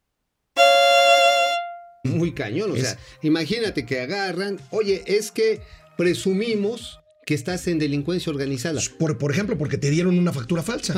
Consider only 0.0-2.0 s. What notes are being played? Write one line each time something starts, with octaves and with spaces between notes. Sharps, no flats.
C#5 F5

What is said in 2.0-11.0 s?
muy cañón. O Es- sea, imagínate que agarran, oye, es que presumimos que estás en delincuencia organizada. por, por ejemplo, porque te dieron una factura falsa.